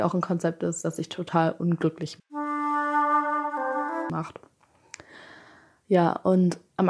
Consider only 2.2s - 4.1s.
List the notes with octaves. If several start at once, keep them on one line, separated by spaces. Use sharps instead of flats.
D4
D4
C4
D4
E4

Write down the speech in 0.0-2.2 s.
auch ein Konzept ist, das sich total unglücklich